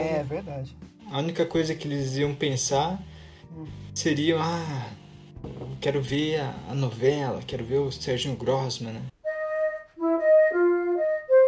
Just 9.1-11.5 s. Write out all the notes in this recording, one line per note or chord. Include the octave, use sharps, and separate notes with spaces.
D#5
E4
D#5
F4
D#5
C5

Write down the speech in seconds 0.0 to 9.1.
É, verdade. A única coisa que eles iam pensar hum. seria, ah, quero ver a, a, novela, quero ver o Serginho Grossman, né?